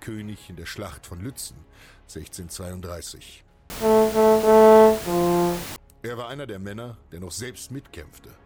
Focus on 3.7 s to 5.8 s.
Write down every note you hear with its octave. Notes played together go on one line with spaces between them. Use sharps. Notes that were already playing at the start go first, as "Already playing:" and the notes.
A3
A3
A3
F3